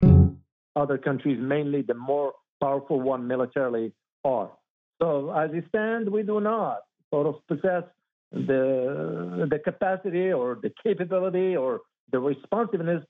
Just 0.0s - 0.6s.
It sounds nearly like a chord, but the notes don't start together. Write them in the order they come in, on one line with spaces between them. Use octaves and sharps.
F#3 C#3 F2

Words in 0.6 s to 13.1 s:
other countries, mainly the more powerful one militarily are. So as it stands, we do not sort of possess the the capacity or the capability or the responsiveness